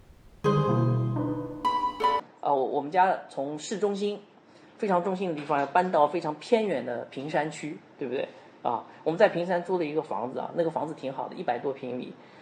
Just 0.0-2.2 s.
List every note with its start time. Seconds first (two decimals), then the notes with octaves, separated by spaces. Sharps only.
0.44 D3 D#3 G3 G#4 C5
0.68 B2 A#3 E4
1.16 D4 D#4 B4
1.65 B5
2.00 A4 D5 B5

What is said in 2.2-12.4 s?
啊，我我们家从市中心非常中心的地方要搬到非常偏远的平山区，对不对？啊，我们在平山租了一个房子啊，那个房子挺好的，一百多平米。